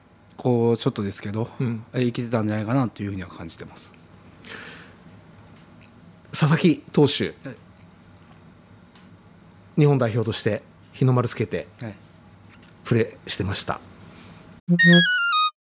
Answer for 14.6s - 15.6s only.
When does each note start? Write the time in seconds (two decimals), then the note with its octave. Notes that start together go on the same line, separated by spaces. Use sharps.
14.68 F3
14.79 F3 A#6
14.93 G#6
15.06 F#6
15.18 F6
15.32 D#6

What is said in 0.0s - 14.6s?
こうちょっとですけど、うん。えー生きてたんじゃないかなというふうには感じてます。佐々木投手、はい。日本代表として日の丸つけてはい。プレーしてました